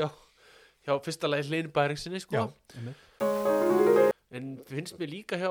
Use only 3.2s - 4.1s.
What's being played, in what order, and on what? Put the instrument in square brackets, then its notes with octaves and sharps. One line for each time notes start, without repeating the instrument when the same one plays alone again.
[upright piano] G#3 [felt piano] C#5
[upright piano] D#4 G#4 [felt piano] C#5
[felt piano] F4
[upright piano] G#3 [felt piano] F#4
[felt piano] G#4
A#4
[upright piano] G#4 [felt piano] C5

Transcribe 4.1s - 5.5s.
en finnst mér líka hjá